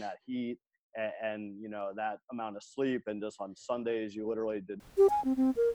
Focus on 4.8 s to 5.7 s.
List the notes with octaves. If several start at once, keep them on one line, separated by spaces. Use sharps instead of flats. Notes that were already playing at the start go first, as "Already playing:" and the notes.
G4
G#5
C4
C4
A#4